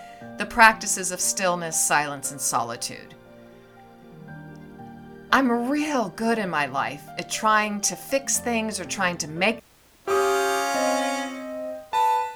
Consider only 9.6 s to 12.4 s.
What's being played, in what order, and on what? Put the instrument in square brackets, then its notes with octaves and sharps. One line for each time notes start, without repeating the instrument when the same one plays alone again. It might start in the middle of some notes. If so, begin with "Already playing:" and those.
[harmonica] C#4 F4 [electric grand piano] G4 D#6
[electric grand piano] C4 D#5
[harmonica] B4 [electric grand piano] A5